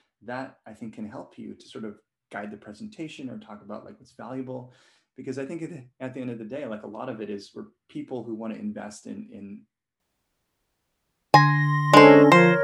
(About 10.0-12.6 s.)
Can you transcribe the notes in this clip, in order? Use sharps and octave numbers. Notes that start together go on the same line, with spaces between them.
D3 G#5 C6 A#6
G#3 C#4 D4 A4 C5
F3 A#4 C5 C#5